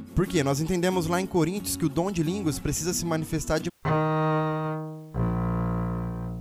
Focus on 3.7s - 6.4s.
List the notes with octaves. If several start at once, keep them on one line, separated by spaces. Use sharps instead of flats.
D#3
A#1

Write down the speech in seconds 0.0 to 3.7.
Porque nós entendemos lá em Coríntios que o dom de línguas precisa se manifestar de